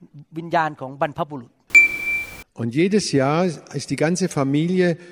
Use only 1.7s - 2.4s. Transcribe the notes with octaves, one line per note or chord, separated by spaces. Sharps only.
D7